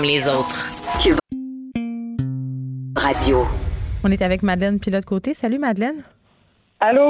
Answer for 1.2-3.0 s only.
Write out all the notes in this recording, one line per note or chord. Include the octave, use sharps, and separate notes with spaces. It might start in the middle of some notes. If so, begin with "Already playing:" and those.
C4
A#3
C3